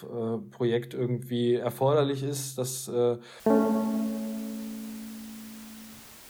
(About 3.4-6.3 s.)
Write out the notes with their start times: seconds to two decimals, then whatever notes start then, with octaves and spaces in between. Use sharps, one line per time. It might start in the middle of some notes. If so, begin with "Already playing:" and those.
3.46 A3 C#4